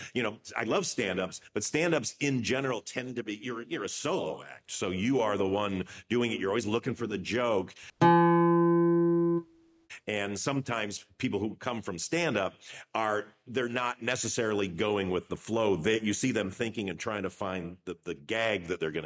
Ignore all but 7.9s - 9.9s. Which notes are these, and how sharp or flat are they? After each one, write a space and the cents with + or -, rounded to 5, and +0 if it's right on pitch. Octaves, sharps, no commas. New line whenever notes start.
F3 -45